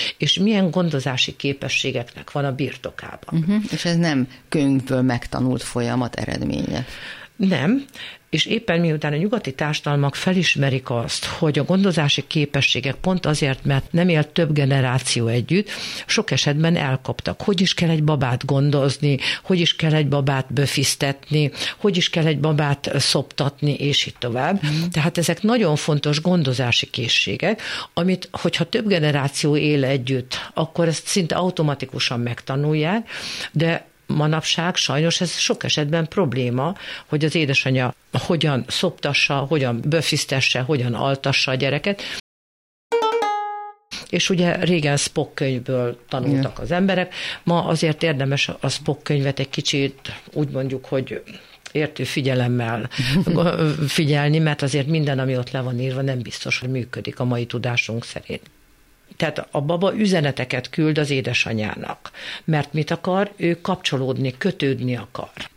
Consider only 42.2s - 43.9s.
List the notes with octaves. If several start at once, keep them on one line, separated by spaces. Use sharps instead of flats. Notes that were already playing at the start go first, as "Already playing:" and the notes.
A#4
A4
A#4
G#4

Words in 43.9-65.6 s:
és ugye régen Spock könyvből tanultak az emberek, ma azért érdemes a Spock könyvet egy kicsit úgy mondjuk, hogy értő figyelemmel figyelni, mert azért minden, ami ott le van írva, nem biztos, hogy működik a mai tudásunk szerint. Tehát a baba üzeneteket küld az édesanyának, mert mit akar? Ő kapcsolódni, kötődni akar.